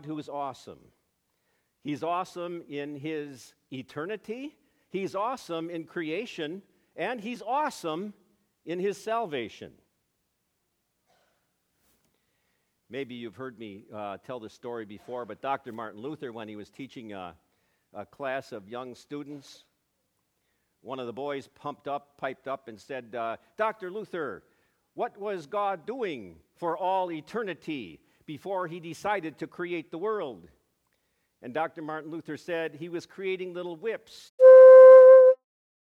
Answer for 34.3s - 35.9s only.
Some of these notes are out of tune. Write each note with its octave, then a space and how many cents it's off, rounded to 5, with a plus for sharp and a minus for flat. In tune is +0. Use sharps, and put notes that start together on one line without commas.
C5 -15